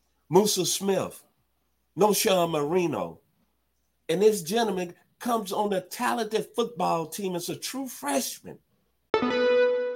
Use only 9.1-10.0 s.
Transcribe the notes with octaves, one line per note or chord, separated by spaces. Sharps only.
A4
B3
B4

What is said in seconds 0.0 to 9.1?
Musa Smith, Knowshon Moreno. And this gentleman comes on a talented football team as a true freshman